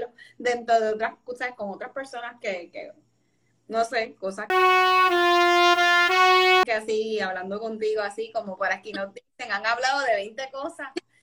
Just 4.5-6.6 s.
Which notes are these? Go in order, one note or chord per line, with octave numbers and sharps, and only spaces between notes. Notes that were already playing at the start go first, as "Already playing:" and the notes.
Already playing: F#4
F4
F4
F#4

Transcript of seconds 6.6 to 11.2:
que así, hablando contigo así, como por aquí nos dicen, han hablado de 20 cosas.